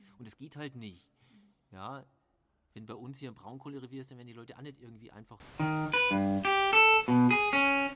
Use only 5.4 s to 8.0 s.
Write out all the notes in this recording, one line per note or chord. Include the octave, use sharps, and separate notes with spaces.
D#3
B4
G2
G4
A4
B2
G#4
C#4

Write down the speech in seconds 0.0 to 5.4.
Und es geht halt nicht. Ja, Wenn bei uns hier ein Braunkohlerevier ist, dann werden die Leute auch nicht irgendwie einfach